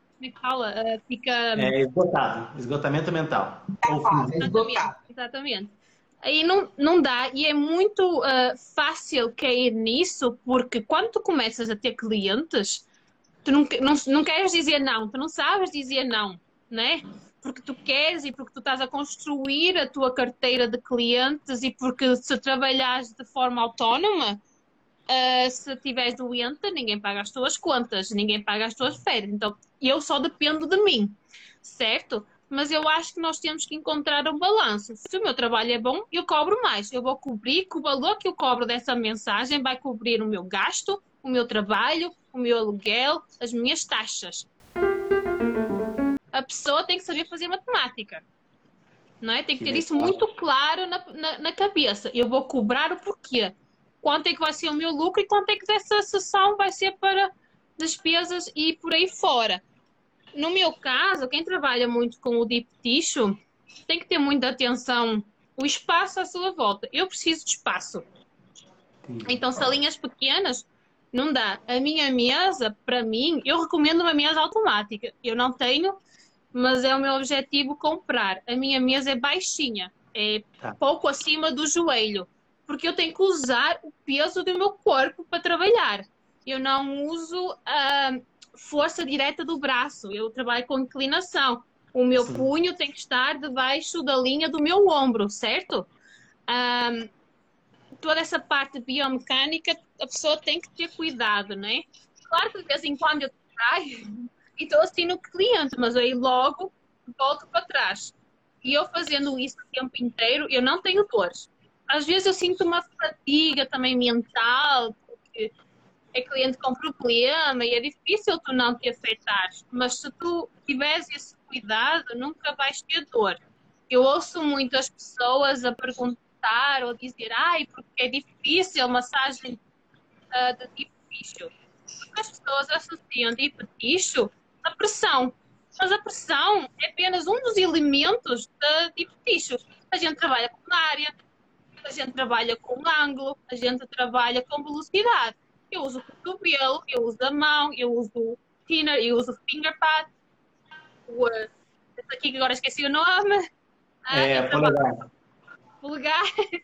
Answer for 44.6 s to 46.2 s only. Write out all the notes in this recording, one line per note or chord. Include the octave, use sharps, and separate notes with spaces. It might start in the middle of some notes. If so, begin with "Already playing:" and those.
F4
G4
G4
F4
A#3
A3
G3
A3
C#4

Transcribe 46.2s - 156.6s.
A pessoa tem que saber fazer matemática. Não é? Tem que ter isso muito claro na, na, na cabeça. Eu vou cobrar o porquê quanto é que vai ser o meu lucro e quanto é que essa sessão vai ser para despesas e por aí fora. No meu caso, quem trabalha muito com o deep tissue tem que ter muita atenção o espaço à sua volta. Eu preciso de espaço. Então, salinhas pequenas não dá. A minha mesa, para mim, eu recomendo uma mesa automática. Eu não tenho, mas é o meu objetivo comprar. A minha mesa é baixinha, é tá. pouco acima do joelho porque eu tenho que usar o peso do meu corpo para trabalhar. Eu não uso a força direta do braço, eu trabalho com inclinação. O meu Sim. punho tem que estar debaixo da linha do meu ombro, certo? Um, toda essa parte biomecânica, a pessoa tem que ter cuidado, né? Claro que de vez em quando eu traio e estou assim no cliente, mas aí logo volto para trás. E eu fazendo isso o tempo inteiro, eu não tenho dores às vezes eu sinto uma fadiga também mental, porque é cliente com problema e é difícil tu não te afetar. Mas se tu tiveres esse cuidado, nunca vais ter dor. Eu ouço muitas pessoas a perguntar ou dizer, ai, porque é difícil massagem uh, de tipo tissue. Porque as pessoas associam tipo tissue à pressão. Mas a pressão é apenas um dos elementos de tipo. A gente trabalha com área, a gente trabalha com ângulo, a gente trabalha com velocidade. Eu uso o cotovelo, eu uso a mão, eu uso o thinner, eu uso o finger pad. O, esse aqui que agora esqueci o nome. Ah, é, polegar. Polegar.